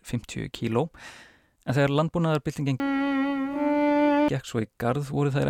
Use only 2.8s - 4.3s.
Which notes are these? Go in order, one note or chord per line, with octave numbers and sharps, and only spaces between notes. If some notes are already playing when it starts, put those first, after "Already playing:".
Already playing: C#4
D4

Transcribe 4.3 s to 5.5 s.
gekk svo í gard voru þær